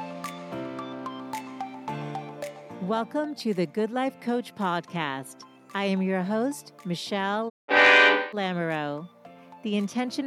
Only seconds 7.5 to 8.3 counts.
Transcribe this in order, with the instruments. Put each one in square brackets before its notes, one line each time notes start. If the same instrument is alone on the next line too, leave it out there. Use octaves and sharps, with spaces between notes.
[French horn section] C#3 G#3 B3 D4 D#4 G4